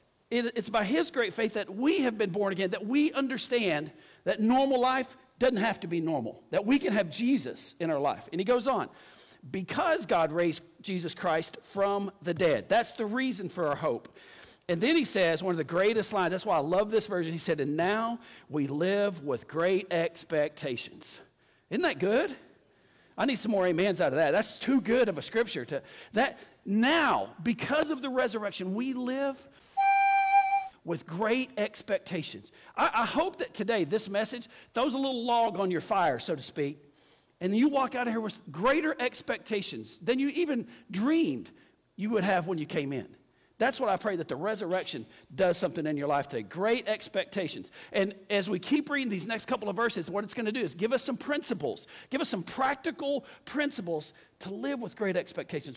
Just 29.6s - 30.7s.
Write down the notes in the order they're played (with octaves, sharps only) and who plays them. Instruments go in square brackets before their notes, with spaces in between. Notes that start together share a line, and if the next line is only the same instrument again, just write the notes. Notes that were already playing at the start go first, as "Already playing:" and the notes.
[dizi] G5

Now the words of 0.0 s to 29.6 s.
it, it's by his great faith that we have been born again, that we understand that normal life doesn't have to be normal, that we can have Jesus in our life. And he goes on because God raised Jesus Christ from the dead. That's the reason for our hope. And then he says, one of the greatest lines, that's why I love this version. He said, And now we live with great expectations. Isn't that good? I need some more amens out of that. That's too good of a scripture to that now, because of the resurrection, we live